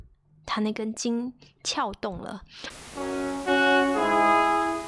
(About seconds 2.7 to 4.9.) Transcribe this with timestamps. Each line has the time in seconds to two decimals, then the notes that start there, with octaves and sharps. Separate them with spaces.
2.94 F#2 F#3 C#4
3.45 C#4 F#4
3.95 G#2 G#3 E4 G#4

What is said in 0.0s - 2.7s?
他那根筋撬动了。